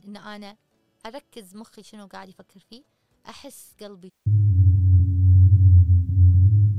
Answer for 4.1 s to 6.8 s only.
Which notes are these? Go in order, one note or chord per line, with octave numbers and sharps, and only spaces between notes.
G#2
F#2
F#2
F#2
F#2
G#2
F#2
F2
F#2
F#2
G#2